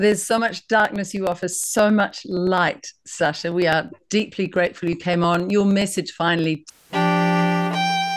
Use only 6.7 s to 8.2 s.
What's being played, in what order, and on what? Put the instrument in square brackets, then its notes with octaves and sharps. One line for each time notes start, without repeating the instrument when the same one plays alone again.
[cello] F3 [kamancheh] D4 G4
[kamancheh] G5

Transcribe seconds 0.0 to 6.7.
there's so much darkness, you offer so much light, Sasha. We are deeply grateful you came on. Your message finally